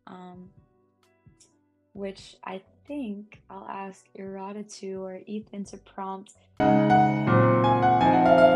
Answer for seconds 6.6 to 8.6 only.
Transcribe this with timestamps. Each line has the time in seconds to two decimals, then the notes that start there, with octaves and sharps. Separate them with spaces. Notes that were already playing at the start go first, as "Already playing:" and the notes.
Already playing: C#3 G#3 D#4 F#5
6.90 F#5
7.26 A#2 F#3 C4
7.64 G#5
7.82 F#5
8.01 F3 C4 D#4 G#5
8.13 F#5
8.26 F5
8.38 F5